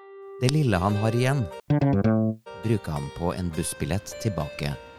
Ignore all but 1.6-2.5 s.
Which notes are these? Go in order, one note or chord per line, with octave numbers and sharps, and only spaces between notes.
D3
C#3
G2
A2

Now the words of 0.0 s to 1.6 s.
Det lille han har igjen,